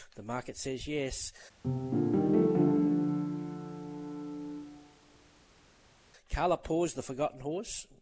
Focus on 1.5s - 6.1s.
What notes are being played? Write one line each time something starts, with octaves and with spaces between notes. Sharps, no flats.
C3
A#2 D3
D#3 G3
F3 A3
D3 F3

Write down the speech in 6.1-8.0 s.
Carla Paws, the forgotten horse.